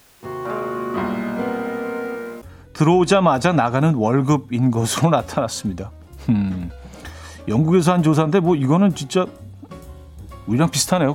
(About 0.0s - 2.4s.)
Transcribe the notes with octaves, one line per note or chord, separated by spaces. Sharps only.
D#2 C3 F#4 C5
A#2 G#3
B1 G2 A#2 E4 D#5
B3 C4 A#4